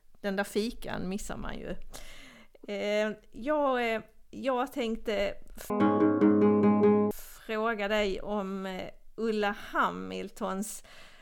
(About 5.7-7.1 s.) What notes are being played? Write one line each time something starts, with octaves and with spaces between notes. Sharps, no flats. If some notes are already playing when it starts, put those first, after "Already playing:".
Already playing: G#3 B3
G#2 C#4
G#2
G#2
G#3
G#3
G#3